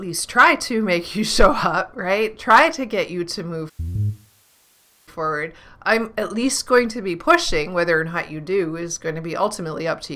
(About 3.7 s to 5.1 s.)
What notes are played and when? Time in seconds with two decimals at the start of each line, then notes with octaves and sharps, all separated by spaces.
3.79 E2
3.88 F2
3.95 G#2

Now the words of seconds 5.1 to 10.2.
forward. I'm at least going to be pushing. Whether or not you do is going to be ultimately up to